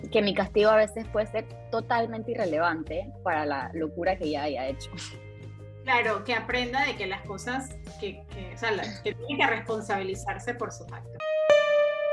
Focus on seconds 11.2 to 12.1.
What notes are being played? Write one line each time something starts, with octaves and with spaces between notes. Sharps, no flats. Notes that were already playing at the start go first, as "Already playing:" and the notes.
Already playing: D#5
D5